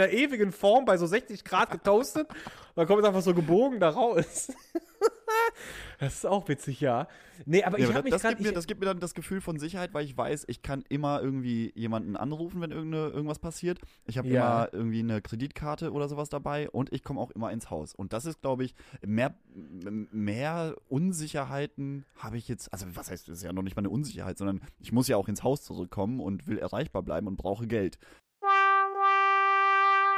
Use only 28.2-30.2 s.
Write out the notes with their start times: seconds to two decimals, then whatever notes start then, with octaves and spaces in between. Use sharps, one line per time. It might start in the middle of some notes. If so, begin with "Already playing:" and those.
28.43 G4
28.95 G4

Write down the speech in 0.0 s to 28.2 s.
der ewigen Form bei so 60 Grad getoastet. Und dann kommt es einfach so gebogen da raus. das ist auch witzig, ja. Nee, aber Ja, ich habe mich das, gerade. gibt mir, das gibt mir dann das Gefühl von Sicherheit, weil ich weiß, ich kann immer irgendwie jemanden anrufen, wenn irgende, irgendwas passiert. Ich habe Ja. immer irgendwie eine Kreditkarte oder sowas dabei und ich komme auch immer ins Haus. Und das ist, glaube ich, mehr, mehr Unsicherheiten habe ich jetzt, also was heißt, das ist ja noch nicht mal eine Unsicherheit, sondern ich muss ja auch ins Haus zurückkommen und will erreichbar bleiben und brauche Geld.